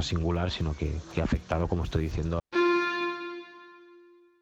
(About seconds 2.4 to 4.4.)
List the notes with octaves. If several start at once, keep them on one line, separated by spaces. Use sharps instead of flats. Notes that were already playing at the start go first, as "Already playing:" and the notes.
F4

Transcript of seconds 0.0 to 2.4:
singular, sino que, que ha afectado, como estoy diciendo,